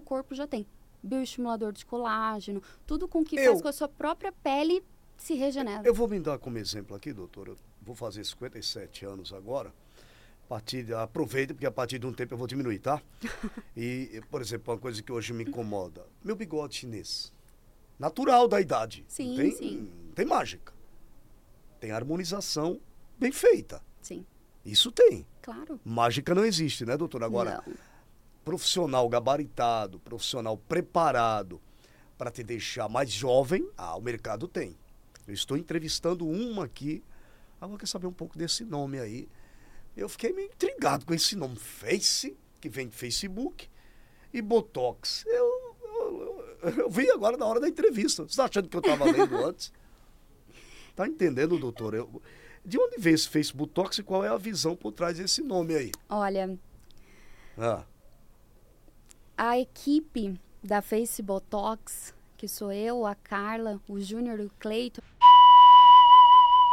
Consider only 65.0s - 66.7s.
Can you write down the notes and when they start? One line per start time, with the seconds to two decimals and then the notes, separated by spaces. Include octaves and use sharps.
65.22 B5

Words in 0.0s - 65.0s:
o corpo já tem. Bioestimulador de colágeno, tudo com que Eu- faz com a sua própria pele se regenera. Eu vou me dar como exemplo aqui, doutor. Eu vou fazer 57 anos agora. Partir de, aproveita, porque a partir de um tempo eu vou diminuir, tá? E, por exemplo, uma coisa que hoje me incomoda: meu bigode chinês. Natural da idade. Sim, tem, sim. tem mágica. Tem harmonização bem feita. Sim, Isso tem. claro. Mágica não existe, né, doutor? Agora, Não. profissional gabaritado, profissional preparado para te deixar mais jovem, ah, o mercado tem. Eu estou entrevistando uma aqui, agora quer saber um pouco desse nome aí. Eu fiquei meio intrigado com esse nome, Face, que vem de Facebook, e Botox. Eu, eu, eu- eu vi agora na hora da entrevista. Você está achando que eu estava lendo antes? Tá entendendo, doutor? Eu- de onde veio esse Face Botox e qual é a visão por trás desse nome aí? Olha, Ah, a equipe da Face Botox, que sou eu, a Carla, o Júnior e o Cleito,